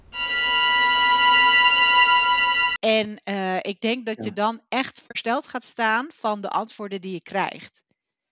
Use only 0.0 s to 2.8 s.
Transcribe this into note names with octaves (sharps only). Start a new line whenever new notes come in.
B5 F6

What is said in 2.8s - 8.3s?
En eh, ik denk dat je dan echt versteld gaat staan van de antwoorden die je krijgt.